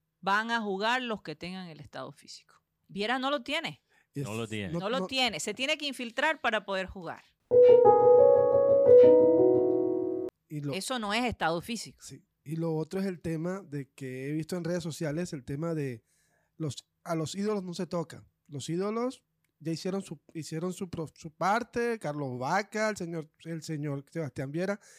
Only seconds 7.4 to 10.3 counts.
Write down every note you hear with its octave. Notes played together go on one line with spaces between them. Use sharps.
B4
A#4
G#4
B4
C#5
C#5
C#5
C#5
B4
D#4
E4
F#4
E4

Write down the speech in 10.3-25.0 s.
Y lo, Eso no es estado físico. sí. Y lo otro es el tema de que he visto en redes sociales, el tema de los a los ídolos no se toca. Los ídolos ya hicieron su, hicieron su, parte, Carlos Vaca, el señor, el señor Sebastián Viera.